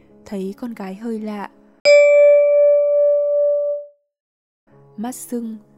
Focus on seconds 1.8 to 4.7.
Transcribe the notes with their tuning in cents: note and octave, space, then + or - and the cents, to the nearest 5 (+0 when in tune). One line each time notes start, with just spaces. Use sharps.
D5 -20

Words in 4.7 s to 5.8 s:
Mắt sưng,